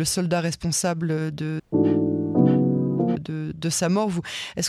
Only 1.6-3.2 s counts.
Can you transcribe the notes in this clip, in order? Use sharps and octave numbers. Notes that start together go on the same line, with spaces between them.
G#2 E3 A3 D4 F#4
C#3 F#3 B3 D#4
F3 A#3